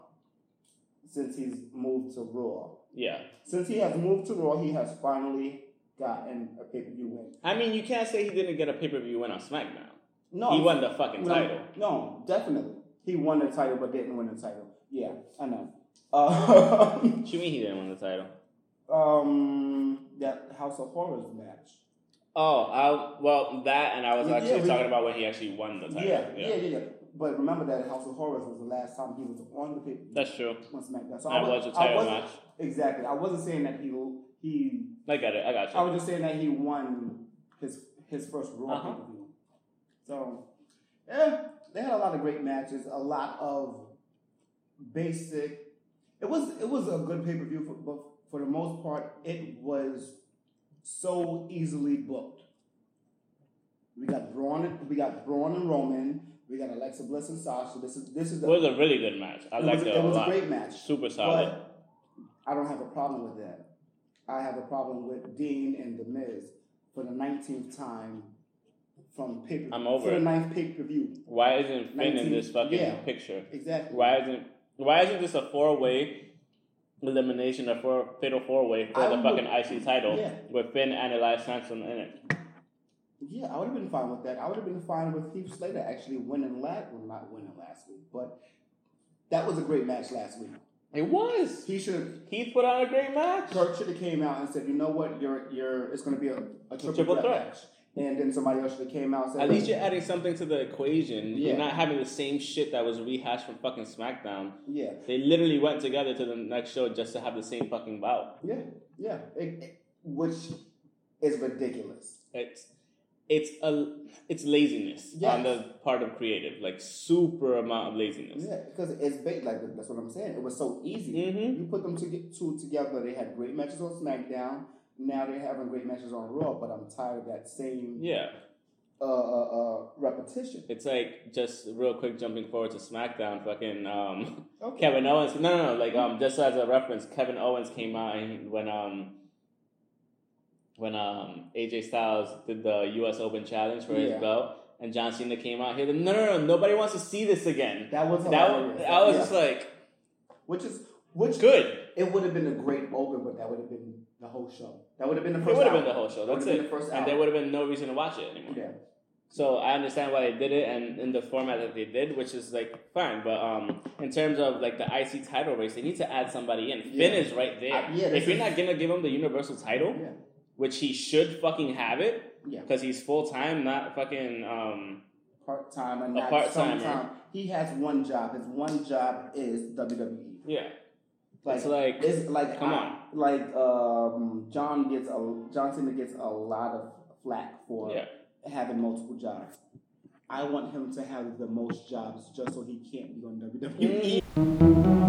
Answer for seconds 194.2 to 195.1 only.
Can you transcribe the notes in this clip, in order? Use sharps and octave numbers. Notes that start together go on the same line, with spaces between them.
D#3
E2 E3
F#3